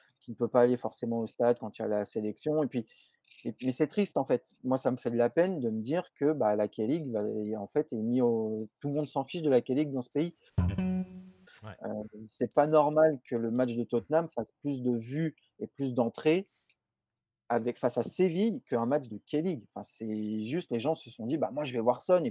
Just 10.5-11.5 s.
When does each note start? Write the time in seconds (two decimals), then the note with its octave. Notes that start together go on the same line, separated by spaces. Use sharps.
10.58 F2
10.68 G2
10.78 F#3